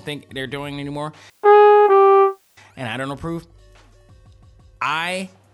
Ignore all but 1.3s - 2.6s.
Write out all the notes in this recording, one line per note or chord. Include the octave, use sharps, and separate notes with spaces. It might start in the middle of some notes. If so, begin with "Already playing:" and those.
G#4
G4